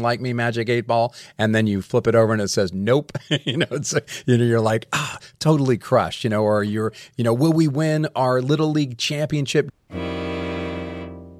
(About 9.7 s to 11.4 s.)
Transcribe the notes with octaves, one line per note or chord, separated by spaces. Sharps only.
F2 D#3 G3 E4